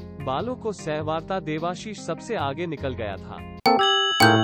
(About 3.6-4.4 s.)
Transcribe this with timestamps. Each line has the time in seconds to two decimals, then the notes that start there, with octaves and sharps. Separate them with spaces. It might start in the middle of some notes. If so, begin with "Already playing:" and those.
3.66 A#3 C4 A4 G5
3.79 G4 E6 G#6 F#7
4.20 A2 F4 G#4 A#4 G5 G6